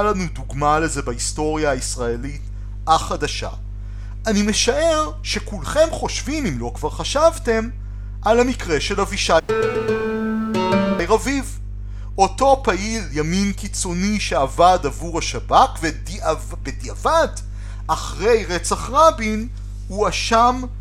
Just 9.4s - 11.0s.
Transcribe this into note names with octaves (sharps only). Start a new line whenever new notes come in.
A3
B3
A3
A3
F#3
G3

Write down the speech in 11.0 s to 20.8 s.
רביב. אותו פעיל ימין קיצוני שעבד עבור השב"כ ובדיעבד, אחרי רצח רבין, הוא אשם